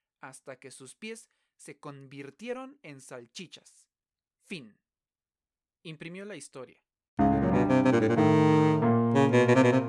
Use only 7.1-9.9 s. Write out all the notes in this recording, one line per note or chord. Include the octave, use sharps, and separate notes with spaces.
C#2 G#2 C#3
A2
A#2 F#3
G2 B2 G3
C3
C3
A#2
A2
A#2
A2 D#3 A3
A#2 A#3
C#3
B2
B2
C3
B2
C3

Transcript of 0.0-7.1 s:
hasta que sus pies se convirtieron en salchichas. Fin. Imprimió la historia,